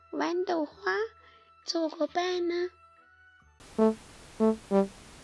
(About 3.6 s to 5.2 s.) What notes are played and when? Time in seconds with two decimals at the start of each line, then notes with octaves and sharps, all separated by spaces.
3.78 A3
4.40 A3
4.71 G3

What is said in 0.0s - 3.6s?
豌豆花做过伴呢？